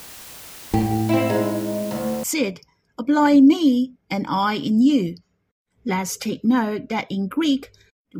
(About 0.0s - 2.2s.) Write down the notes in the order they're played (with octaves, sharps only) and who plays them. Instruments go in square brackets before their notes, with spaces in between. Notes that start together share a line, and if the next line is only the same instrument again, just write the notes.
[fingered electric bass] A2 [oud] G4
[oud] C4 E4
G#3 D#4
D2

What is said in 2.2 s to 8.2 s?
said, Apply in me and I in you. Let's take note that in Greek, the